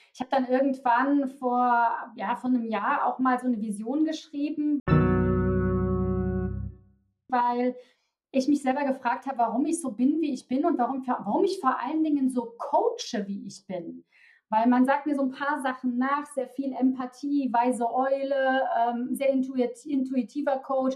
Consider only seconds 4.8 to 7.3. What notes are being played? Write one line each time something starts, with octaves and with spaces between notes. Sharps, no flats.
C2 G2 D#3 F#3 B3 E6 A6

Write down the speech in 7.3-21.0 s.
weil ich mich selber gefragt habe, warum ich so bin, wie ich bin und warum, warum ich vor allen Dingen so coache, wie ich bin. Weil man sagt mir so ein paar Sachen nach, sehr viel Empathie, weise Eule, ähm, sehr intuitiver Coach.